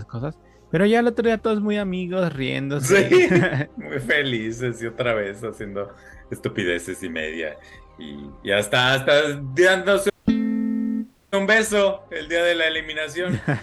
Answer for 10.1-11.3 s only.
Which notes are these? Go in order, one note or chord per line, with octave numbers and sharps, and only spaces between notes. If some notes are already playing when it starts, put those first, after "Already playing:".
A3 C4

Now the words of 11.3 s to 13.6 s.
un beso el día de la eliminación.